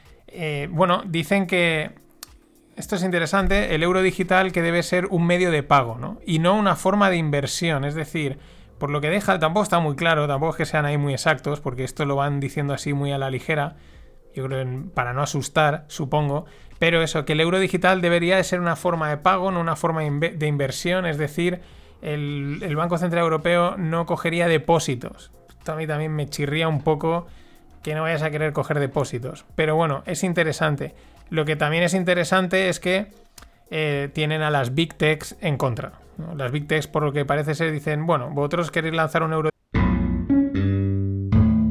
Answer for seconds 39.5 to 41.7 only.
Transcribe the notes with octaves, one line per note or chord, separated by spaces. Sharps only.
B1 F2 A2
C#4
G2
D#2 A2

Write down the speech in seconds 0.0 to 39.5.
Eh, bueno, dicen que esto es interesante, el euro digital que debe ser un medio de pago, ¿no? Y no una forma de inversión, es decir, por lo que deja, tampoco está muy claro, tampoco es que sean ahí muy exactos, porque esto lo van diciendo así muy a la ligera, yo creo para no asustar, supongo, pero eso, que el euro digital debería de ser una forma de pago, no una forma de inversión, es decir, el, el Banco Central Europeo no cogería depósitos. Esto a mí también me chirría un poco que no vayas a querer coger depósitos. Pero bueno, es interesante. Lo que también es interesante es que eh, tienen a las Big Techs en contra. Las Big Techs, por lo que parece ser, dicen, bueno, vosotros queréis lanzar un euro